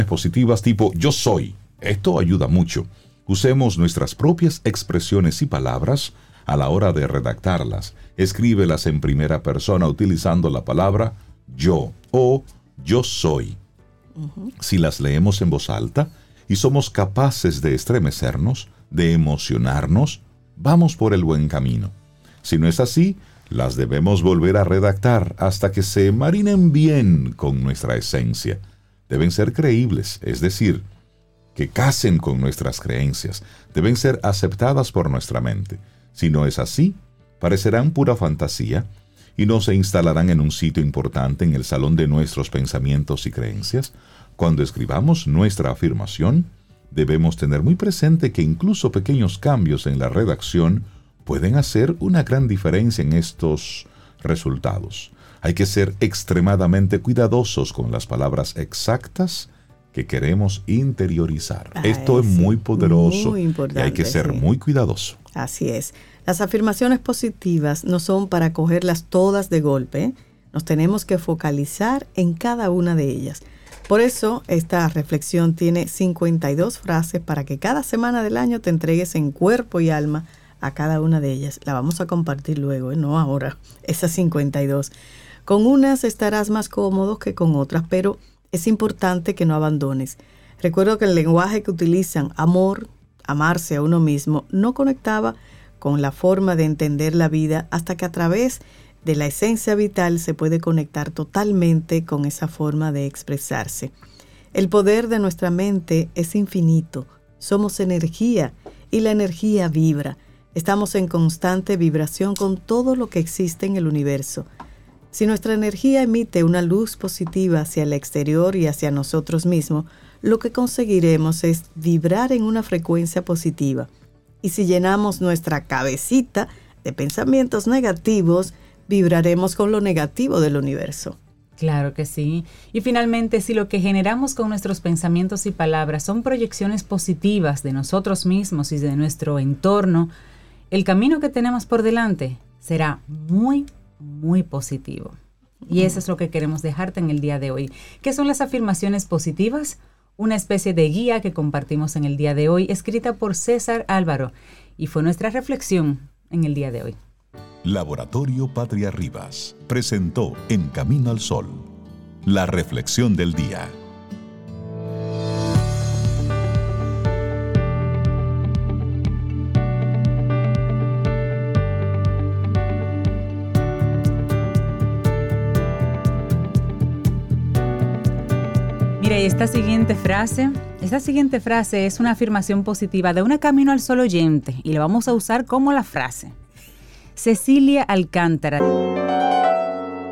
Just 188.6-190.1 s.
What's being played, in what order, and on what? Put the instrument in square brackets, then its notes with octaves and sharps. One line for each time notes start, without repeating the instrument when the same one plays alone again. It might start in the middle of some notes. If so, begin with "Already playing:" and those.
Already playing: [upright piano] F#2 F#3 C4 F#4 A4 [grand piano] C5
[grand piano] D5
F#5
G5
F#5
E5